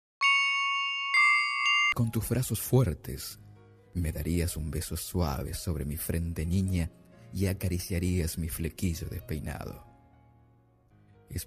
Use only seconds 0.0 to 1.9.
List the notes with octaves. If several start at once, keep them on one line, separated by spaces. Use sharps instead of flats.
C#6 C#7 F7
D6 C7
F7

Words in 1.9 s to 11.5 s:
con tus brazos fuertes. Me darías un beso suave sobre mi frente niña y acariciarías mi flequillo despeinado. Es